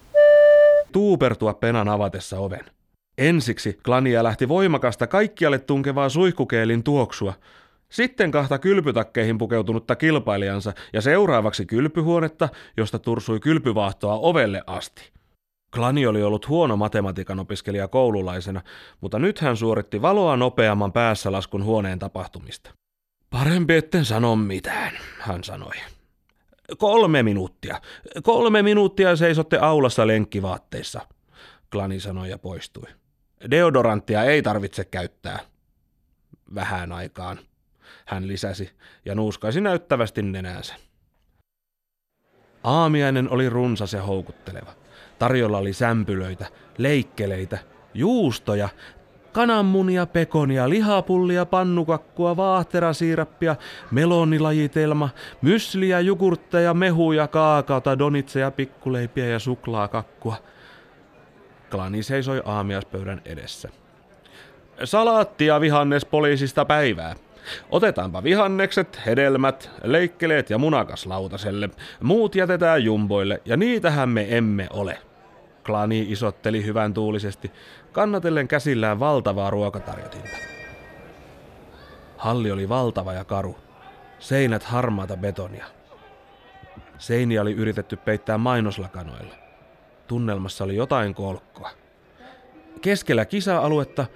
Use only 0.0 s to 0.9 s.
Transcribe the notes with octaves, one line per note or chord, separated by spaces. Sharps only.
D5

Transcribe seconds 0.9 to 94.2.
tuupertua penan avatessa oven. Ensiksi klania lähti voimakasta kaikkialle tunkevaa suihkukeelin tuoksua, sitten kahta kylpytakkeihin pukeutunutta kilpailijansa ja seuraavaksi kylpyhuonetta, josta tursui kylpyvaahtoa ovelle asti. Klani oli ollut huono matematiikan opiskelija koululaisena, mutta nyt hän suoritti valoa nopeamman päässä laskun huoneen tapahtumista. Parempi etten sano mitään, hän sanoi. Kolme minuuttia. Kolme minuuttia seisotte aulassa lenkkivaatteissa, Klani sanoi ja poistui. Deodoranttia ei tarvitse käyttää. Vähän aikaan, hän lisäsi ja nuuskaisi näyttävästi nenäänsä. Aamiainen oli runsas ja houkutteleva. Tarjolla oli sämpylöitä, leikkeleitä, juustoja, kananmunia, pekonia, lihapullia, pannukakkua, vaahterasiirappia, melonilajitelma, mysliä, jogurtteja, mehuja, kaakaota, donitseja, pikkuleipiä ja suklaakakkua. Klani seisoi aamiaspöydän edessä. Salaattia vihannes poliisista päivää. Otetaanpa vihannekset, hedelmät, leikkeleet ja munakas lautaselle. Muut jätetään jumboille, ja niitähän me emme ole. Klani isotteli hyvän tuulisesti, kannatellen käsillään valtavaa ruokatarjotinta. Halli oli valtava ja karu. Seinät harmaata betonia. Seiniä oli yritetty peittää mainoslakanoilla. Tunnelmassa oli jotain kolkkoa. Keskellä kisa-aluetta